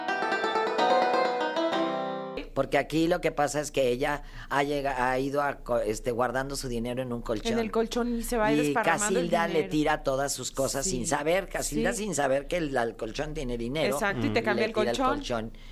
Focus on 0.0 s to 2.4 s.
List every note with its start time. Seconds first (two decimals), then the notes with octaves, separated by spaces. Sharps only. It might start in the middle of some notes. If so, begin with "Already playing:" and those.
Already playing: E3 B3 D#4
0.08 G4
0.22 A4
0.32 G4
0.44 A4
0.55 A4
0.67 B4
0.78 F#3 B3 D#4 B4
0.90 C5
1.02 B4
1.13 C5
1.25 B4
1.41 D#4
1.56 E4
1.72 E3 G3 C4